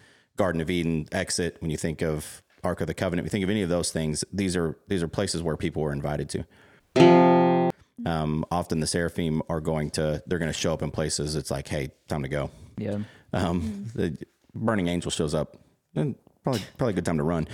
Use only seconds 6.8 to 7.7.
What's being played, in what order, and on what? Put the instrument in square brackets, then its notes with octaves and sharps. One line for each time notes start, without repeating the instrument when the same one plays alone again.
[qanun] C3 F3